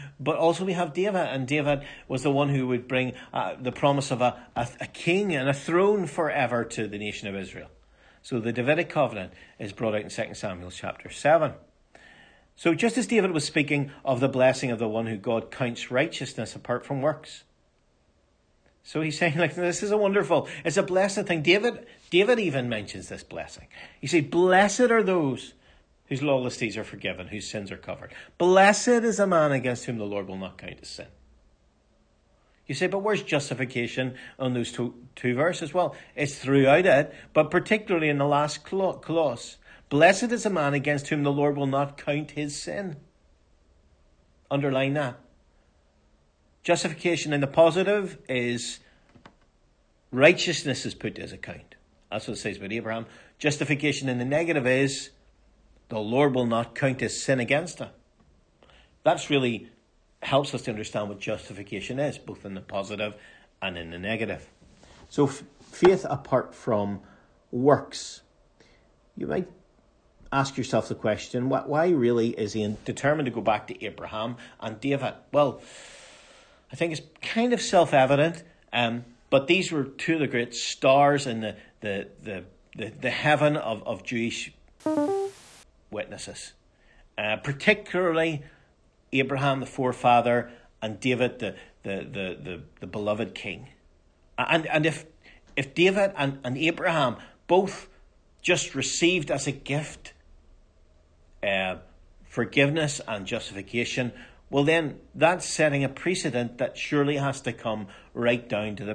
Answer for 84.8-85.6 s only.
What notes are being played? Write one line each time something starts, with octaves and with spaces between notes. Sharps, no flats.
D#4
D4
G4